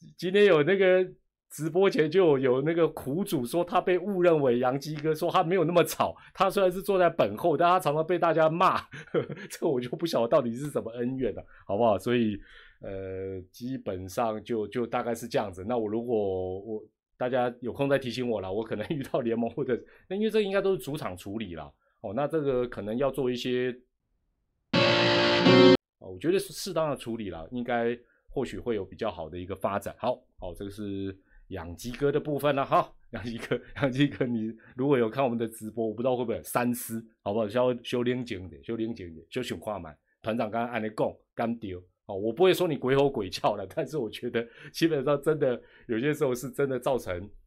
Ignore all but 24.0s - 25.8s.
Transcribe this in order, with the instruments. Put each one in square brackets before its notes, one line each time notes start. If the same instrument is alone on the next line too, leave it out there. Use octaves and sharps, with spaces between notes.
[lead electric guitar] F3 D4 [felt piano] C#5
[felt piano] B2 F#3 C#4 [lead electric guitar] C4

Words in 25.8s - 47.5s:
哦，我觉得是适当的处理了，应该或许会有比较好的一个发展。好，好，这个是养鸡哥的部分了哈， 养鸡哥， 养鸡哥，你如果有看我们的直播，我不知道会不会三思，好不好？修修灵景的，修灵景的，修熊话买团长刚刚按的讲干丢哦，我不会说你鬼吼鬼叫了，但是我觉得基本上真的有些时候是真的造成。